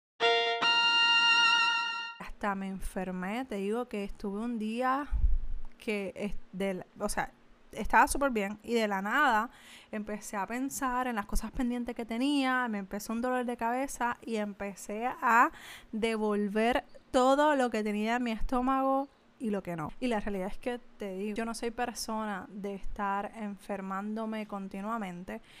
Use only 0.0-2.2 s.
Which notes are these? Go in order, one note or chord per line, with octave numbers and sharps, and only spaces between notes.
A#4 F5
A#5 F6